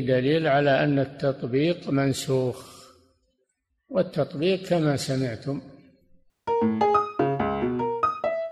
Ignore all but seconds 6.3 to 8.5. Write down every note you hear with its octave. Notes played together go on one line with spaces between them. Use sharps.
A#4
A2
G#4
D#6
C#3
C#2
B2
A#4
D#6
E5